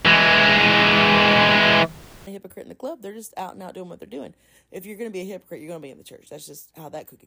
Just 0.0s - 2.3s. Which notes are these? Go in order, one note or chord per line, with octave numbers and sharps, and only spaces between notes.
E3 G#3